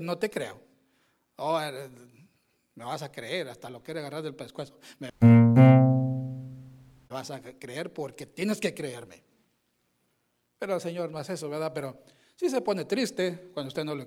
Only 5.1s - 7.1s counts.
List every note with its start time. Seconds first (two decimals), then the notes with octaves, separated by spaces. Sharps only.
5.22 A#2
5.57 C3